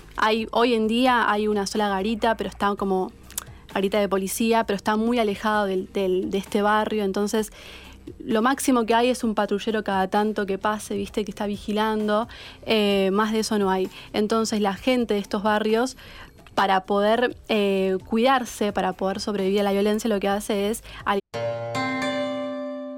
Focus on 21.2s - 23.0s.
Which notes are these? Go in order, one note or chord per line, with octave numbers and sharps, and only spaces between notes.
A#2
C4
D5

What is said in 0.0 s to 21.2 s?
hay, hoy en día hay una sola garita, pero está como garita de policía, pero está muy alejado de este barrio. Entonces, lo máximo que hay es un patrullero cada tanto que pase, viste, que está vigilando, eh, más de eso no hay. Entonces la gente de estos barrios para poder eh, cuidarse, para poder sobrevivir a la violencia, lo que hace es, al